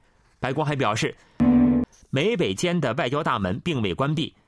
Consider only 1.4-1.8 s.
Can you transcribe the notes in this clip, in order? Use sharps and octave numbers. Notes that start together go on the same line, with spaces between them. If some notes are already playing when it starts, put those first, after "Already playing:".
Already playing: E2 D3 A#3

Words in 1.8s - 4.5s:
美北间的外交大门并未关闭，